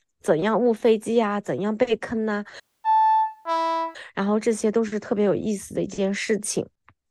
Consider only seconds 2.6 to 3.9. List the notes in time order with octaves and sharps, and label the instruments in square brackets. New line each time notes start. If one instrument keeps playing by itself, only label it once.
[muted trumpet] A5
E4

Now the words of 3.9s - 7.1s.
然后这些都是特别有意思的一件事情。